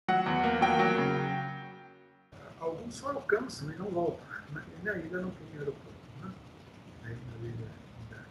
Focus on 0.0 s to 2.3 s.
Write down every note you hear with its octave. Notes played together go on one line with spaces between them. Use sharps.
F#3 F#5
E2
A#3
F#3 G5
F#3
C#3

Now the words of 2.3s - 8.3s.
alguns só alcançam e não voltam. Né, e na ilha não tem aeroporto. Né, na ilha